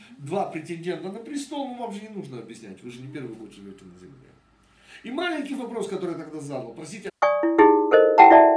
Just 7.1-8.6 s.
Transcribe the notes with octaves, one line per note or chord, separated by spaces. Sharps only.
D5 G#5 C#6 D#6
E4
D#4 E4 G4 G#4
A4 A#4 C5 D#5
E4 G4 F#5 G5 A5 A#5
E4 F#4 D5 E5 A5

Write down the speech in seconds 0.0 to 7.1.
два претендента на престол, ну, вам же не нужно объяснять, вы же не первый год живете на земле. И маленький вопрос, который я тогда задал, простите,